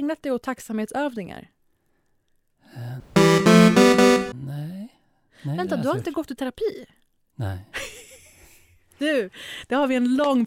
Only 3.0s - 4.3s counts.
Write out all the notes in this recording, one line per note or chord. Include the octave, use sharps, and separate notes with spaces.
E3 G3
F3 A3
G3 B3
G3 B3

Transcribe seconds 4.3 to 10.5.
nej. nej. Vänta, du har inte gått i terapi? Nej. du, det har vi en lång